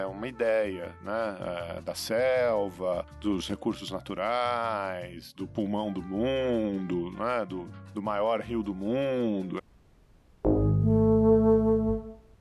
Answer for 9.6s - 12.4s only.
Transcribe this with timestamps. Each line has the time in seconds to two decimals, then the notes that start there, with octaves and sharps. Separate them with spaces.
10.45 G#1 G#4
10.79 A3